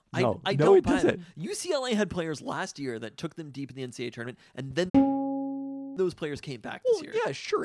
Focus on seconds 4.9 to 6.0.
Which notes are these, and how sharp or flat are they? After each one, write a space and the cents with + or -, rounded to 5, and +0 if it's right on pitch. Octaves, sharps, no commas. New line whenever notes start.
C#4 -25